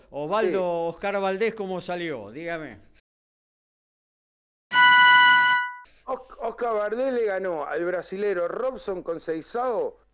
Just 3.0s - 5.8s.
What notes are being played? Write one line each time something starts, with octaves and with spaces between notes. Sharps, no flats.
B5 F#6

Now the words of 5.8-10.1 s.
Oscar Valdés le ganó al brasilero Robson con Seisao